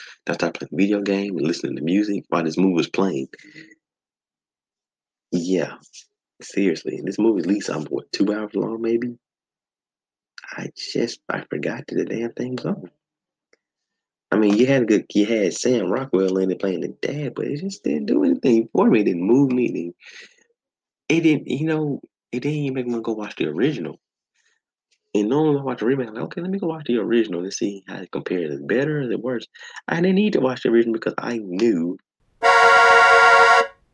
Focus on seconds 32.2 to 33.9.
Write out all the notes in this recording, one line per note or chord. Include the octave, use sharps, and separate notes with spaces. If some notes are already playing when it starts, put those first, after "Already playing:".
A#4 C#5 F5 F#5 A#5 B5